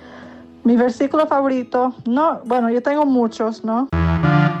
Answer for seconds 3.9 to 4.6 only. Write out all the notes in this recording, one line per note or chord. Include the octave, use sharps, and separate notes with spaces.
E2
D3 F3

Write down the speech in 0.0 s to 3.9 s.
Mi versículo favorito, no, bueno, yo tengo muchos, ¿no?